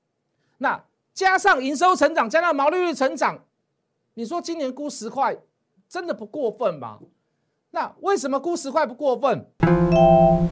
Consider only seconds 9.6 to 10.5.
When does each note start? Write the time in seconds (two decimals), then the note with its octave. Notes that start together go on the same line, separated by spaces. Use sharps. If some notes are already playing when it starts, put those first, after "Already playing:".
9.63 E3 F3
9.92 E5 G5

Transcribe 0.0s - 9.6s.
那加上营收成长，加上毛利率成长，你说今年估十块真的不过分吧？那为什么估十块不过分？